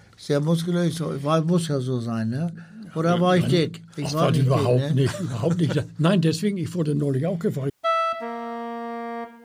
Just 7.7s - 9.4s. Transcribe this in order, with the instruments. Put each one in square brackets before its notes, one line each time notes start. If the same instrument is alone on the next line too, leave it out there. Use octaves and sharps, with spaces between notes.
[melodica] E5
A#3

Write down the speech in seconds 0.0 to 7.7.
sehr muskulös war, muss ja so sein, ne? Oder war ich dick? Ich Ach, war nicht überhaupt dick, ne? nicht, überhaupt nicht. Nein, deswegen, ich wurde neulich auch gefragt.